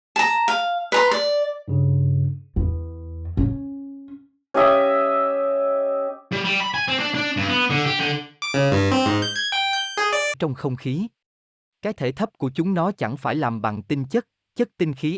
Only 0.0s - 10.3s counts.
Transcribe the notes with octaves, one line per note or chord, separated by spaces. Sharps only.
A5 A#5
F5
B4 A#5 C6
D5
G2 C#3
E2
C#4
C#4 G4 D#5 E5
G3
G3
B5
G#5
C4
D4
D4
G2
B3
D3
G4
D3
D6
C#3
G2
C4
G#2
G6
G#6
G5
G6
G#4
D5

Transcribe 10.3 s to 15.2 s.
trong không khí. Cái thể thấp của chúng nó chẳng phải làm bằng tinh chất, chất tinh khí